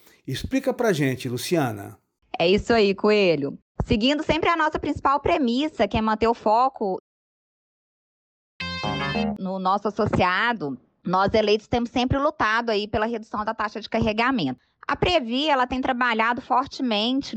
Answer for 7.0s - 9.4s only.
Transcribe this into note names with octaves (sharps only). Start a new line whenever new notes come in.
F2 C5
D2 G#2 G3 C#4
C#3 G#4 C#5 A6
D#2 G#3 A#3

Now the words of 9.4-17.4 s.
no nosso associado, nós eleitos temos sempre lutado aí pela redução da taxa de carregamento. A Previ, ela tem trabalhado fortemente